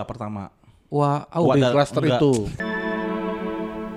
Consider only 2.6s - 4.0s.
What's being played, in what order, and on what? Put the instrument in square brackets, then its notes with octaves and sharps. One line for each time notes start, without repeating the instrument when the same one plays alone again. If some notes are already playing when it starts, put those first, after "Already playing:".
Already playing: [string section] F#3 A3 E4 A6